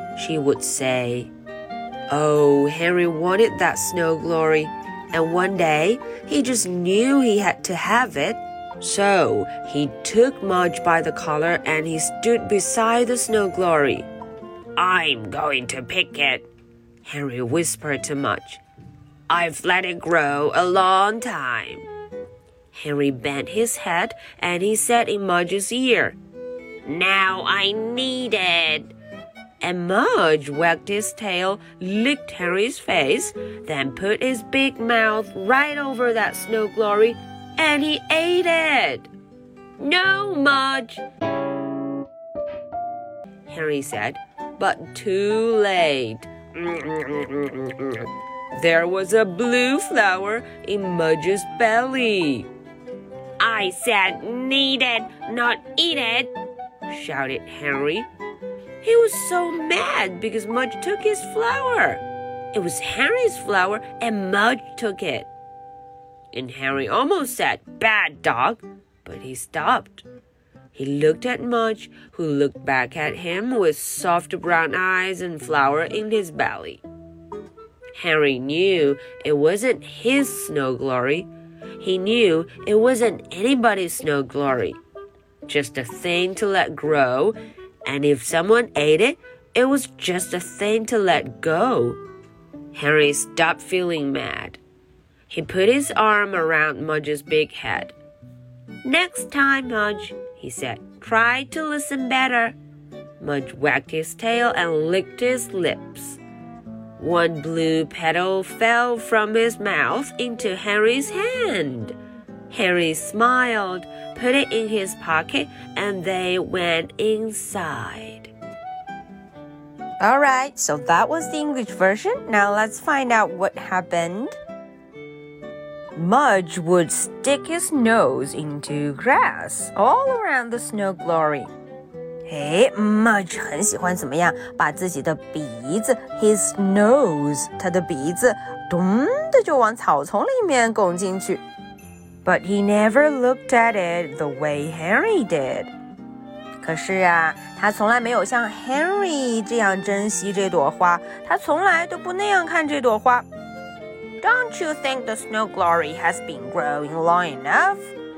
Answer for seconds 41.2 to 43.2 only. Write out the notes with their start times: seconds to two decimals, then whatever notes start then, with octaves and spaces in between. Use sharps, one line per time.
41.21 C#3 G3 C#4 E4 E5
42.35 D5
42.53 D5
42.72 F5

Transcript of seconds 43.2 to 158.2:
Henry said, but too late. There was a blue flower in Mudge's belly. I said need it, not eat it, shouted Henry. He was so mad because Mudge took his flower. It was Henry's flower and Mudge took it. And Henry almost said, Bad dog but he stopped. He looked at Mudge, who looked back at him with soft brown eyes and flower in his belly. Henry knew it wasn't his snow glory. He knew it wasn't anybody's snow glory. Just a thing to let grow, and if someone ate it, it was just a thing to let go. Henry stopped feeling mad. He put his arm around Mudge's big head. Next time, Mudge, he said, try to listen better. Mudge wagged his tail and licked his lips. One blue petal fell from his mouth into Harry's hand. Harry smiled, put it in his pocket, and they went inside. Alright, so that was the English version. Now let's find out what happened. Mudge would stick his nose into grass all around the snow glory. 哎，Mudge 很喜欢怎么样？把自己的鼻子，his nose，他的鼻子，咚的就往草丛里面拱进去。But he never looked at it the way Henry did. 可是啊，他从来没有像 Henry 这样珍惜这朵花，他从来都不那样看这朵花。don't you think the snow glory has been growing long enough?